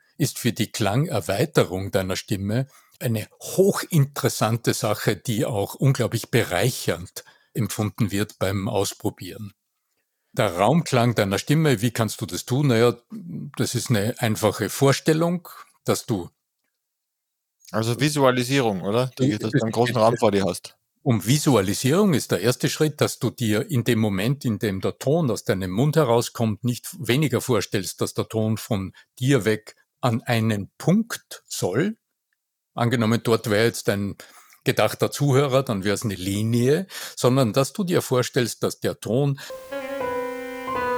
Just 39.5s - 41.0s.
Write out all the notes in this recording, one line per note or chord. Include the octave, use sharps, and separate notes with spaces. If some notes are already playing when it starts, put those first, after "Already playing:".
Already playing: C5
C#4
C4
C#4
C4 B4 B5
C6
B3 B4 B5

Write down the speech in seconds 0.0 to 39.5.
ist für die Klangerweiterung deiner Stimme eine hochinteressante Sache, die auch unglaublich bereichernd empfunden wird beim Ausprobieren. Der Raumklang deiner Stimme, wie kannst du das tun? Naja, das ist eine einfache Vorstellung, dass du. Also Visualisierung, oder? dass du einen großen Raum vor dir hast. Um Visualisierung ist der erste Schritt, dass du dir in dem Moment, in dem der Ton aus deinem Mund herauskommt, nicht weniger vorstellst, dass der Ton von dir weg an einen Punkt soll. Angenommen, dort wäre jetzt ein gedachter Zuhörer, dann wäre es eine Linie, sondern dass du dir vorstellst, dass der Ton